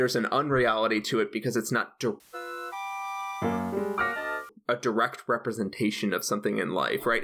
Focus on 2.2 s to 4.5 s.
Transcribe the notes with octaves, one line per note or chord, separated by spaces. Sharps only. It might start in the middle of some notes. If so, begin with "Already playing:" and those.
F4 B4 E6
G5 B5 D6
F#2 A#3
G3 G#3
A#3 F#4 D6 F6 A#6
D2 D#5 A5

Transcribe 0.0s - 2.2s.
there's an unreality to it because it's not